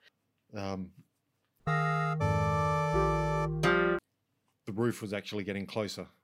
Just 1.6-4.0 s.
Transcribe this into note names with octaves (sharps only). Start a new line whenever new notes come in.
D#3 G#4 F5 E6 A#6
F2 G#2 A4 D5 D6
A#1 F4 G4
F3 G3